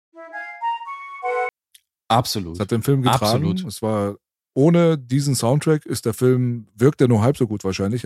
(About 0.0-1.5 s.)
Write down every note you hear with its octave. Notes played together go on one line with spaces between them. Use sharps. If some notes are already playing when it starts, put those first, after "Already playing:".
E4
F5 G#5 G#6
A#5
C#6
A4 B4 F#5 C6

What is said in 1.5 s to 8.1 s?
Absolut. Es hat den Film getragen. Absolut. Es war ohne diesen Soundtrack ist der Film, wirkt er nur halb so gut wahrscheinlich.